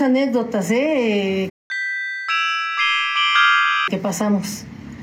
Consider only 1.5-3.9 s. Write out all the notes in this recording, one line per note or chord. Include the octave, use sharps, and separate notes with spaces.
G6 B6
E6 G#6 D7 E7 F7
D6 G#6 C7 D#7 G7
D6 D7 F#7 G7
D6 D#6 F6 G6 G#6 G7